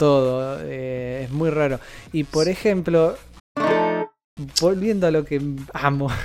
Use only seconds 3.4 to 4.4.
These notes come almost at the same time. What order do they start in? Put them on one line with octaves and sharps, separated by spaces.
D4 A3 D#4 F3 A4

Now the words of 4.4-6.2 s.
volviendo a lo que amo,